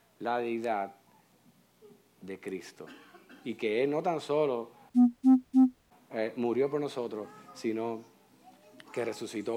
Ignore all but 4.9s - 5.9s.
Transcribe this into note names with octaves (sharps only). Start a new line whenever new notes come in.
B3
C4
C4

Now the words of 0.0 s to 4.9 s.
la deidad de Cristo. Y que Él no tan solo